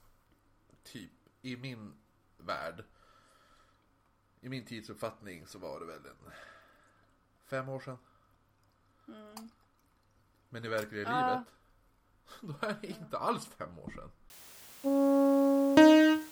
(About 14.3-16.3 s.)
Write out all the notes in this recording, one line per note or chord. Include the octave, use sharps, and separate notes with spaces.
C#4
D#4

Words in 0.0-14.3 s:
typ i min värld. I min tidsuppfattning så var det väl en fem år sedan. Mm. Men i verkliga Ja. livet. Då är det inte alls fem år sedan.